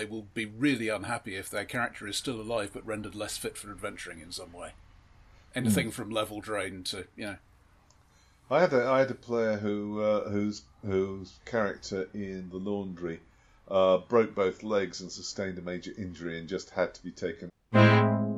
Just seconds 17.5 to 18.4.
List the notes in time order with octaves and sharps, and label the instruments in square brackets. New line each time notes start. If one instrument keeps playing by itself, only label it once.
[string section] A2 G#3 C4 E4